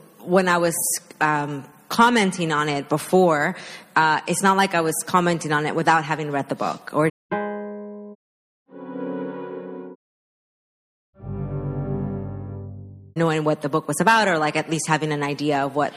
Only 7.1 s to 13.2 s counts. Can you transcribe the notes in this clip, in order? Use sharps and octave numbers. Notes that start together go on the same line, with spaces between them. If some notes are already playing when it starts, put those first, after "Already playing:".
G#3 B4 C5
D3 F#3 C4 C#4 A#4 B4
G1 G2 C#3 G3